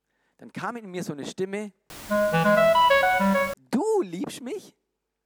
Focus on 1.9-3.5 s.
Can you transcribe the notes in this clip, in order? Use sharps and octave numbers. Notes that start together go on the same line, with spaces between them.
G#3
E3
G#3
E5
B5
C#5
F#5
G3
C#5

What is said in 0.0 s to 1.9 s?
Dann kam in mir so eine Stimme,